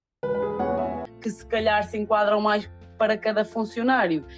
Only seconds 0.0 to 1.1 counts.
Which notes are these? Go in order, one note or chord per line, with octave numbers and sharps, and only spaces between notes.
E1 B4
B4
G#4
E2 B2 B3 C#5 F#5
E5 G#5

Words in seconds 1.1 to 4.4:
que se calhar se enquadram mais para cada funcionário.